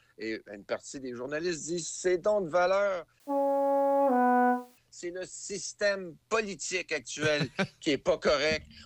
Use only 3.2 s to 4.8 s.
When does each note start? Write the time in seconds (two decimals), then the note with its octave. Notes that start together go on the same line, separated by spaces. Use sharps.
3.29 C#4
4.10 B3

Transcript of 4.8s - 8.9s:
C'est le système politique actuel qui est pas correct